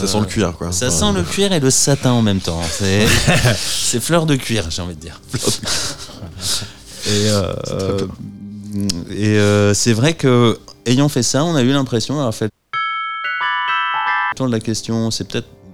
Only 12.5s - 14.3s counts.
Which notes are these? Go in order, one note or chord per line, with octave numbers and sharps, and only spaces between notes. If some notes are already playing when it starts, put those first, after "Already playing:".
E6 G#6 C#7 G7
F#6 B6 C#7 F7
B5 D6 G#6 A6 F#7
E6 G6 B6 E7 G7
G#5 A5
B5 D6 G6 A6 B6 C7